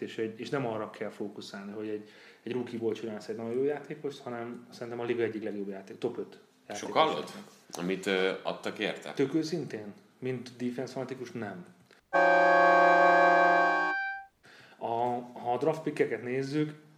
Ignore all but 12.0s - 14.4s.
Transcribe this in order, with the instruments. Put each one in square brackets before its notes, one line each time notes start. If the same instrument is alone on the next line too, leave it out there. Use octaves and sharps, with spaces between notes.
[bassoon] F3 [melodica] D#4 F#4 G#5 [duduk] C#5 [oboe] G5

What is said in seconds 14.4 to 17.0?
A, ha a draft pickeket nézzük,